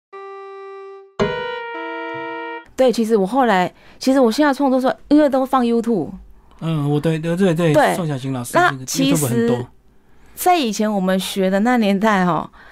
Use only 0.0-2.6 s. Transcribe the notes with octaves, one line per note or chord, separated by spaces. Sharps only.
G4
G#3 A#4 B4
E4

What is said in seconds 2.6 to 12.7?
对，其实我后来，其实我现在创作说，因为都放 YouTube。嗯，我对对对对，宋小琴老师那其实，在以前我们学的那年代哈，